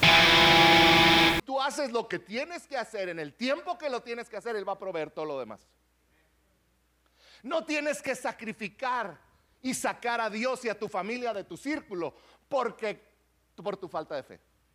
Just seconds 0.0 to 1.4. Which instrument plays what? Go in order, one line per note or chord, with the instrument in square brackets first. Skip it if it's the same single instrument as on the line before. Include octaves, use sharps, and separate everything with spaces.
[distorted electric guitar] E3 F3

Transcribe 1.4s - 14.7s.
tú haces lo que tienes que hacer en el tiempo que lo tienes que hacer, Él va a proveer todo lo demás. No tienes que sacrificar y sacar a Dios y a tu familia de tu círculo porque por tu falta de fe.